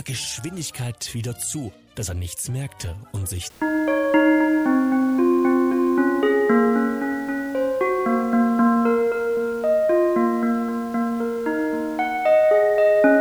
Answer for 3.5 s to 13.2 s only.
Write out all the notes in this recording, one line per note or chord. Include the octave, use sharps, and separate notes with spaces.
D#4
C#5
D#4
D#4
C4
C4
F4
C4
F4
C#4
G#4
A#3
C#4
C#4
C#4
C5
F#4
A#3
A#3
A#3
A#4
A#4
A#3
D#5
F4
A#3
A#3
A#3
A#3
A#4
D#4
A#3
F#5
D#5
G#4
D#5
C#4